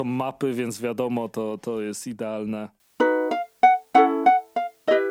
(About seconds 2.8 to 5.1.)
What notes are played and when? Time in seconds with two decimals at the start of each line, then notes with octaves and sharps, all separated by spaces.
3.00 D#4 F#4 B4
3.31 F5
3.63 F#5
3.94 C#4 E4 A4 F#5
4.26 F#5
4.56 F5
4.87 E4 D#5
4.91 G4 B4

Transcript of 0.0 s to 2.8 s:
mapy, więc wiadomo, to, to jest idealne,